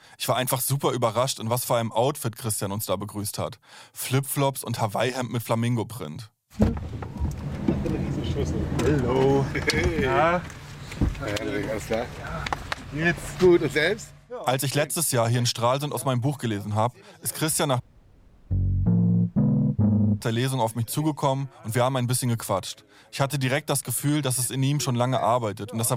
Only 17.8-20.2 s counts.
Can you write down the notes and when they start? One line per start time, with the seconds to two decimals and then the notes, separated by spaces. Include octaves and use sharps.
18.51 F#1
18.86 A2 F3
19.36 B2 D3 G#3 B3
19.79 G#2 G3 G#3 A#3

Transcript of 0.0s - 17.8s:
Ich war einfach super überrascht, in was für einem Outfit Christian uns da begrüßt hat. Flipflops und Hawaii-Hemd mit Flamingo-Print. Hallo. Hey. Ja. Henrik, alles klar? Ja. Jetzt gut und selbst? Als ich letztes Jahr hier in Stralsund aus meinem Buch gelesen habe, ist Christian nach